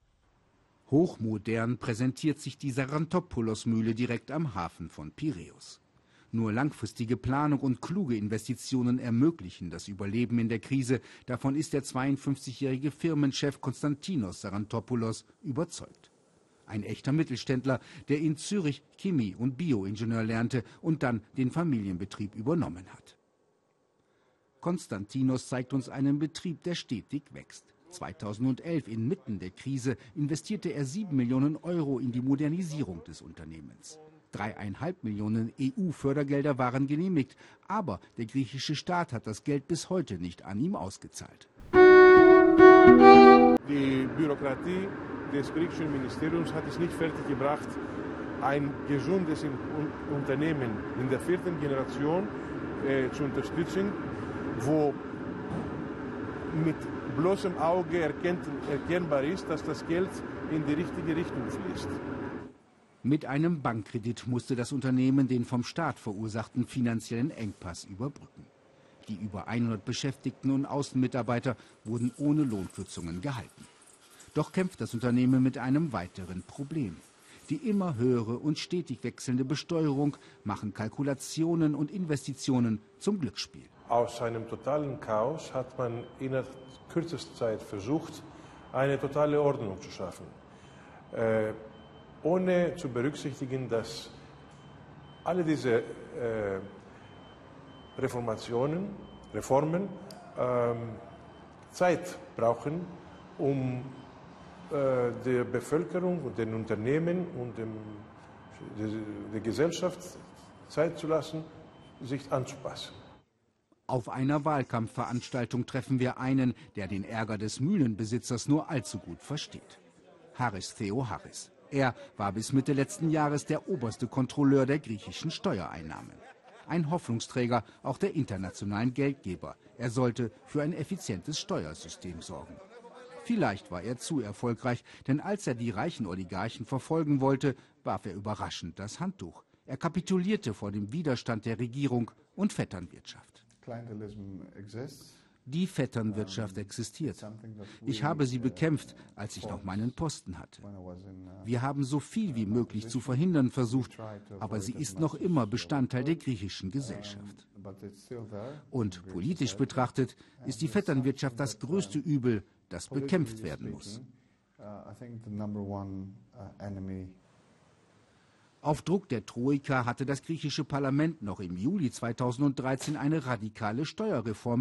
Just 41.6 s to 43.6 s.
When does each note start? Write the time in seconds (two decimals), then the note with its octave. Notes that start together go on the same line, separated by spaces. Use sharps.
41.74 D#4 F#4
42.17 E4
42.58 E4 F#4
42.87 B3
43.00 G4
43.15 B3